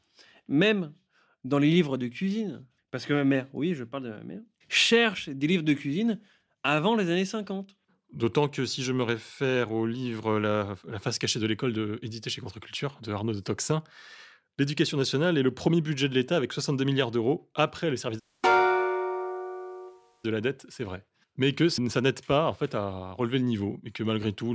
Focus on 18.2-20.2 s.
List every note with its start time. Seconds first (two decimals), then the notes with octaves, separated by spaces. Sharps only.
18.44 F#4 A#4 D5 F5